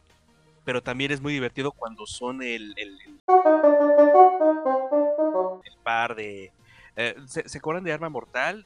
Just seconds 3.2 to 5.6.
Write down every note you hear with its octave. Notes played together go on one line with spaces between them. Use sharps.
F#4
D#4
D4
D4
D4
F#4
D#4
C4
D4
D#4
F#3